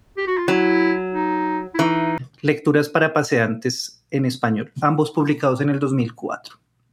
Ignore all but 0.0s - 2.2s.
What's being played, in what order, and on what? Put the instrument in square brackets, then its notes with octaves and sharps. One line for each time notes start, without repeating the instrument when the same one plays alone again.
[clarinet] G4
F#4
F4
[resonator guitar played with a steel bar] F#3 [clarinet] E4
[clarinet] D#4
E4
[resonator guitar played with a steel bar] E3 [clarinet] D#4